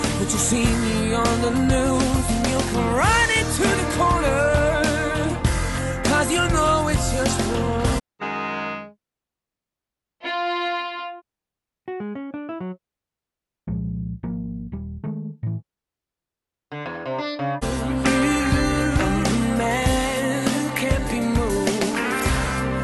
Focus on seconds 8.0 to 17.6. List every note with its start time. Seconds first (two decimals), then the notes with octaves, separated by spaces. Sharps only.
8.21 F#2 D#3 G#3
10.23 F4
11.88 F#4
12.00 G#3
12.15 C#4
12.34 D4
12.49 E4
12.60 F#3
13.68 C2 A#2 F3 G#3
14.23 G#1 F3 A#3
14.72 D#1 G3
15.04 D#3 G#3 A3
15.43 A2 E3
16.72 D3
16.86 E2
17.06 C3
17.18 D4
17.39 C#3